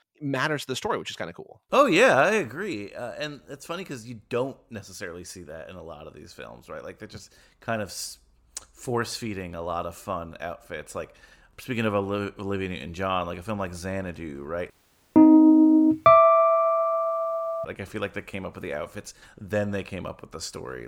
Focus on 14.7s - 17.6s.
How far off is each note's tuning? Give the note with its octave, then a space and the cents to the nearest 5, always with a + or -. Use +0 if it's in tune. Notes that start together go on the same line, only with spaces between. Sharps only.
C4 -15 D#4 +10
E5 +0 D6 +0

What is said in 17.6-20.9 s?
Like I feel like they came up with the outfits, then they came up with the story.